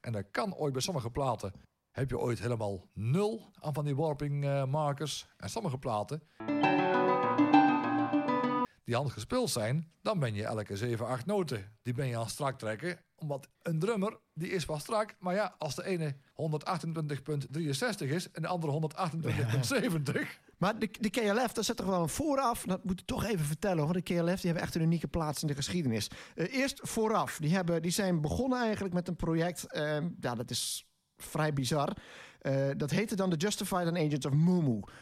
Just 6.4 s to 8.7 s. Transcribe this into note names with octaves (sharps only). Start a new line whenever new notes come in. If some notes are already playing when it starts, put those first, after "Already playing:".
Already playing: A2
D4
F#3 G5 A5
F#3
B3
B3
A#2
D4
D4 G5 A5
B3
A#2
D4
D4
B3
B3